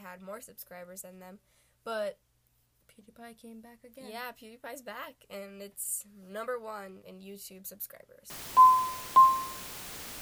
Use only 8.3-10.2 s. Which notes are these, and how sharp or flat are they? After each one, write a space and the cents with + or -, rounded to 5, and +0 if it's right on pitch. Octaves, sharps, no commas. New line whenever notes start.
C6 -35
C6 +5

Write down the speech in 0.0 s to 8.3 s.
had more subscribers than them. But PewDiePie came back again. yeah, PewDiePie's back and it's number one in YouTube subscribers.